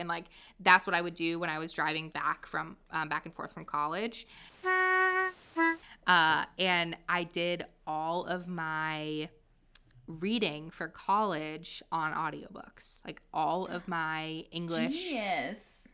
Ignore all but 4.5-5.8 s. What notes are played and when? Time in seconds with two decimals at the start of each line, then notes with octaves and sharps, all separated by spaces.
4.63 F#4
5.55 E4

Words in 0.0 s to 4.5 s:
And like that's what i would do when i was driving back from um, back and forth from college.